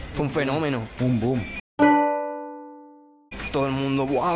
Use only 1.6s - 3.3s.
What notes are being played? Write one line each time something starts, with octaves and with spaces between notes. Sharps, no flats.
D4 B4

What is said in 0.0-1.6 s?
fue un fenómeno Un boom.